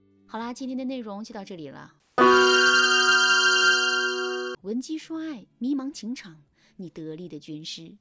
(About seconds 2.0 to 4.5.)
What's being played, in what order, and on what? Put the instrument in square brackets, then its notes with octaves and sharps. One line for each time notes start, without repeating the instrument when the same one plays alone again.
[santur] B3 F#4 [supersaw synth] F6 G6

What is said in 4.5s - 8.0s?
文姬说爱，迷茫情场，你得力的军师。